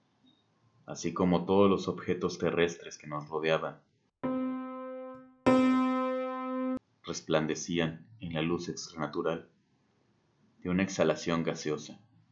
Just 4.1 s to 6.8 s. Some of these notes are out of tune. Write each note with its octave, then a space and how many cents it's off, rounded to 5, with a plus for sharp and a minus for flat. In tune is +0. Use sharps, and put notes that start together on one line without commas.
C4 -25
C4 -30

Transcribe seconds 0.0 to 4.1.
así como todos los objetos terrestres que nos rodeaban,